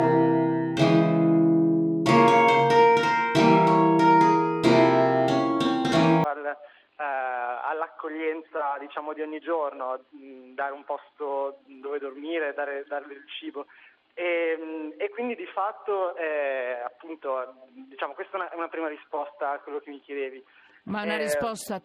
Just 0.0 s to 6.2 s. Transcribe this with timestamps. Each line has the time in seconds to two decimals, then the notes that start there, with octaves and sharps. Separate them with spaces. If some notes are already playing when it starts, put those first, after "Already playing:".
Already playing: C3 E3 A#3 A#4
0.77 C#3 E3 G#3 C5
2.06 C#3 F3 A#3 C#5
2.28 C#5
2.48 C5
2.70 A#4
2.97 A#4
3.03 C5
3.35 E3 G3 A#3 E5
3.67 C#5
3.99 A#4
4.21 G#4
4.63 C3 F3 A#3 E4
5.28 C#4
5.60 C4
5.85 C4
5.92 E3 A#3 C#4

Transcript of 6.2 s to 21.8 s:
al, all'accoglienza diciamo di ogni giorno, mh, dare un posto dove dormire, dare, dare del cibo. E, mh, e quindi di fatto, eh, appunto, diciamo, questa è una, una prima risposta a quello che mi chiedevi. Ma una Eh, risposta